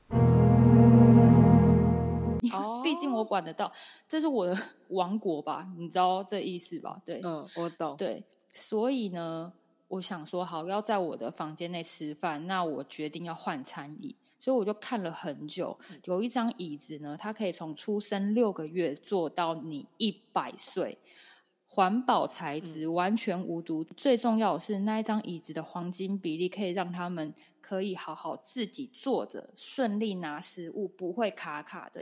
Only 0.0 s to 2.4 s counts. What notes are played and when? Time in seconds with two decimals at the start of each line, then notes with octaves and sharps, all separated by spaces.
0.12 E2 B2 E3 G#3 A#3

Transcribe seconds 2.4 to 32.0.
哦， 毕竟我管得到，这是我的王国吧？你知道这意思吧？对，嗯，我懂。对，所以呢，我想说，好，要在我的房间内吃饭，那我决定要换餐椅。所以我就看了很久，有一张椅子呢，它可以从出生六个月坐到你一百岁。环保材质，完全无毒。最重要的是，那一张椅子的黄金比例可以让他们可以好好自己坐着，顺利拿食物，不会卡卡的。